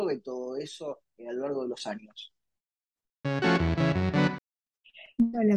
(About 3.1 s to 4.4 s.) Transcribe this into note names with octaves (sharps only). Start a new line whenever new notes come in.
C#3
F3 A3 C#4 F#4
E2
C#3 E3
F#2
D3 F#3 B3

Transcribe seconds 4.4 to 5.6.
la